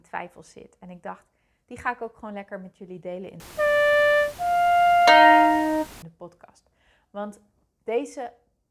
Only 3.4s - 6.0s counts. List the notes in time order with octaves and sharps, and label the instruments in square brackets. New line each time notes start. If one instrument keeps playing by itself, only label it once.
[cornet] D5
F5
[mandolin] D#4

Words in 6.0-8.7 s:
de podcast. Want deze